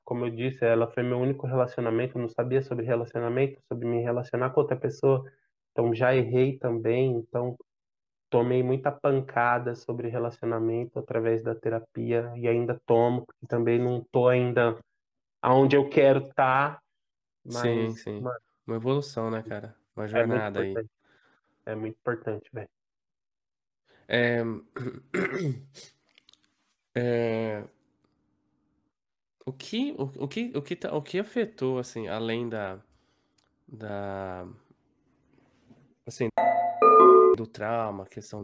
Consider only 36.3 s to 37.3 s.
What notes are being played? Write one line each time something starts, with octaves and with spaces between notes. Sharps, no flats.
F5
A4
F#4